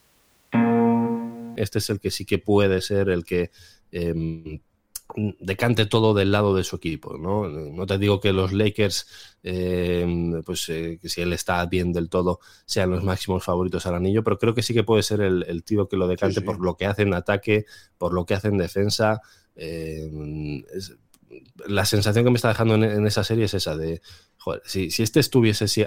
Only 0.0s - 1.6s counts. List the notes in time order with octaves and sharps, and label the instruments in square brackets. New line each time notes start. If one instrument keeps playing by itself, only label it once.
[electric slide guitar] A#2 A#3